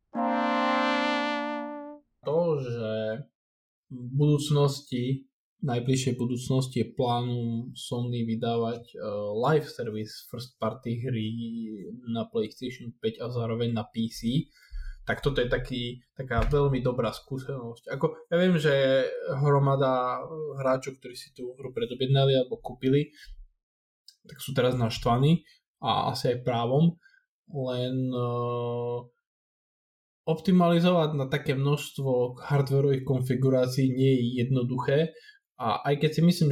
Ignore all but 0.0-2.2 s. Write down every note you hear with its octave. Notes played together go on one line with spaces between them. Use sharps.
A#3 C4 D4 F5 A#5